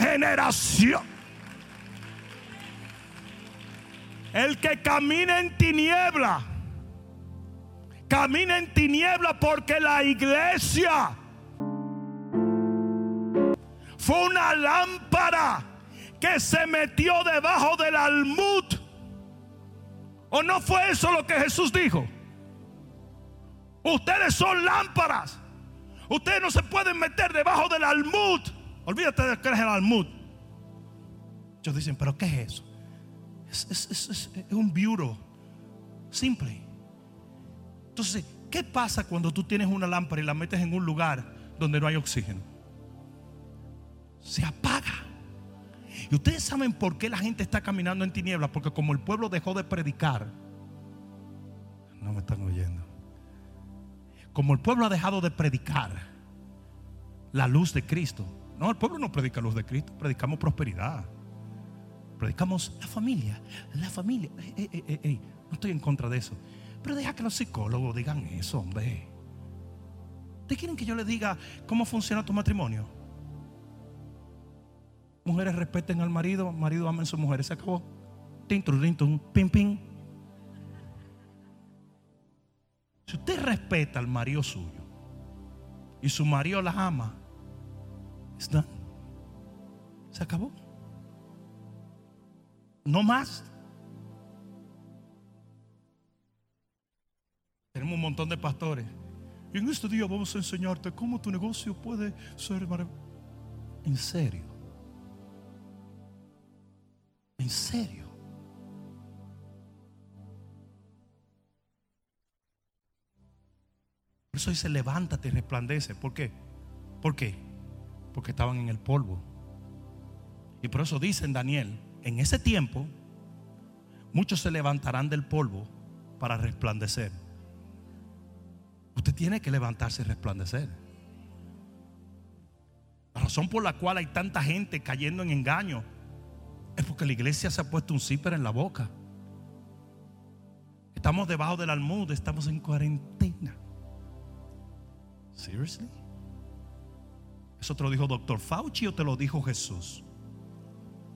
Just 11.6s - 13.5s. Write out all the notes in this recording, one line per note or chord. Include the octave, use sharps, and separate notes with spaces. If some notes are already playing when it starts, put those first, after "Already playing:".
Already playing: C#3 G#3 D4
A2 F3 A3
F3 G#3 C#4